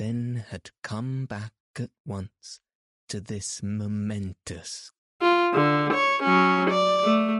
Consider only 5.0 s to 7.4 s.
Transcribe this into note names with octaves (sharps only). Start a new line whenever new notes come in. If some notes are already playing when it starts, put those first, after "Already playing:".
F4
D3
C#5
F#3 C#4
D5
A3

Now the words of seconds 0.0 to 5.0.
then had come back at once to this momentous